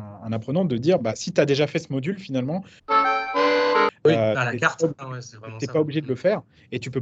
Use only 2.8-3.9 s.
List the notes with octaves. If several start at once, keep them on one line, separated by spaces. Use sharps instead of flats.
C#4 A4 E6
G5
D4 B4 C6
G#3 A4 A#4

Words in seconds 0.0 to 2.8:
un apprenant de dire bah, si tu as déjà fait ce module, finalement,